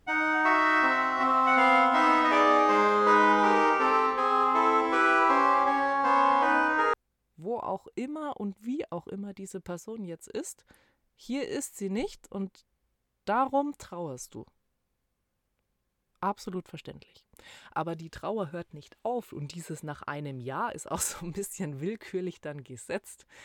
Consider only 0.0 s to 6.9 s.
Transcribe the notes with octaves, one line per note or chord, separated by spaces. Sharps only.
D#4 F#5
F#4 E5
C4
C4
F#5
B3 F5
D#4 E5
D#5
G#4 D5
G#3 C5
D#4 B4
B4
G4 A#4
C4 A4
C4 G#4
E4 A4
G4 B4
C#4 C5
C#4 C#5
B3 C5
D#4 B4
G#4 A#4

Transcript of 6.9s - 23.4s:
Wo auch immer und wie auch immer diese Person jetzt ist, hier ist sie nicht und darum trauerst du absolut verständlich. Aber die Trauer hört nicht auf und dieses nach einem Jahr ist auch so ein bisschen willkürlich dann gesetzt.